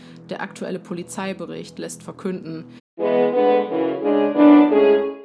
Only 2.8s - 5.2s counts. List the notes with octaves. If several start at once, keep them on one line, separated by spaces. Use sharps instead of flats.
E3 G#3 B3
D2 D3 G#3 B3
F#2 C#3 E3
C#3 G#3 D4 G#4
F#2 E3 B3 D4
A2 G#3 C#4 G#4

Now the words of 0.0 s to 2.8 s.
Der aktuelle Polizeibericht lässt verkünden,